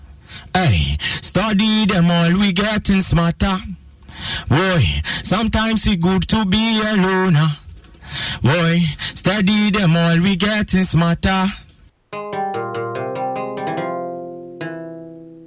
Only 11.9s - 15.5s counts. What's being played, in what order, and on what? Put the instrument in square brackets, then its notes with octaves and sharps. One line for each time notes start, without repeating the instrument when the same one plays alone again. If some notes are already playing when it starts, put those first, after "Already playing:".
[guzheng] G#3
G3
A#2
A#2
C3
G3
G#3
G3
E3
F3
E3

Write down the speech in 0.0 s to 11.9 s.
Hey, study them all. We getting smarter. Boy, sometimes it's good to be alone. Ah. Boy, study them all, we getting smarter.